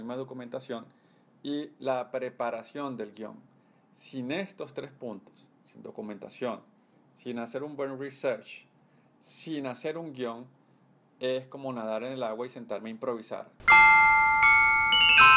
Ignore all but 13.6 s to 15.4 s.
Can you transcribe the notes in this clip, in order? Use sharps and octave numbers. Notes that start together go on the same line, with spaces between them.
A5 D6 F6 C7
A5 D6 F6 C#7
F#7
F7
E7
C6 E6 G6 D#7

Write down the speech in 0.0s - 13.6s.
misma documentación, y la preparación del guion. Sin estos tres puntos, sin documentación, sin hacer un buen research, sin hacer un guion, es como nadar en el agua y sentarme a improvisar.